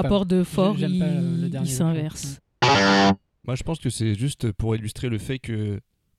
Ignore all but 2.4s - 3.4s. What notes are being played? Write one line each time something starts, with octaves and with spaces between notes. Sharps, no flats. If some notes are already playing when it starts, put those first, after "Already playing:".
B2
C#3
G2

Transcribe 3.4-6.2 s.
Moi, je pense que c'est juste pour illustrer le fait que,